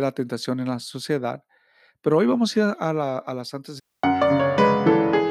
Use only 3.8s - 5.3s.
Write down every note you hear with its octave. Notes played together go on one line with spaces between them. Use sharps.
F#2 F#5
D5
C#3
C#5
G#3 B4
E3 A4
G#4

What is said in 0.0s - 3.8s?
la tentación en la sociedad. Pero hoy vamos a ir a, a las Santas